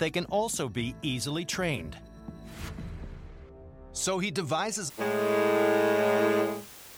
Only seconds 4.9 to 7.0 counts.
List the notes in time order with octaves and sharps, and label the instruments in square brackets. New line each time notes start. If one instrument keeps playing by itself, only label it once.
[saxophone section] A2 G#3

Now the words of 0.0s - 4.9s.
they can also be easily trained. So he devises